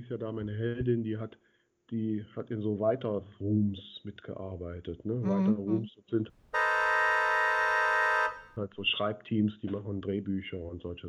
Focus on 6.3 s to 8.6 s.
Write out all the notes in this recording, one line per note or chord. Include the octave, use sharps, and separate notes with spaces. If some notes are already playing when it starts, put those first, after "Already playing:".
A4 B4 C5 D#5 A#5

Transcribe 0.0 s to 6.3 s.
ist ja da meine Heldin, die hat, die hat in so Weiter-Rooms mitgearbeitet. Ne? Mhm. Weiter-Rooms sind